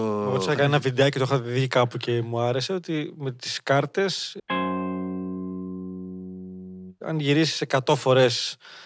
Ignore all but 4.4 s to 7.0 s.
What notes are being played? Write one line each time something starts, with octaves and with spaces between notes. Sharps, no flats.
F#2 C5 G#5